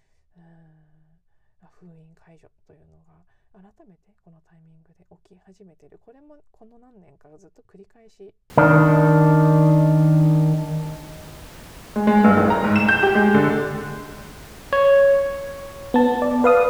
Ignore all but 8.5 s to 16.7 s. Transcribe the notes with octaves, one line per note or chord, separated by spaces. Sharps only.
D#3 D4
G#3
G#3
G2
A1
A#5
G#2
E7
G6
G4
G#3
D3
C#5
B3 A5
D5
B4 F5 D#6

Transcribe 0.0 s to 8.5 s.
うん封印解除というのが改めてこのタイミングで起き始めている。これもこの何年かずっと繰り返し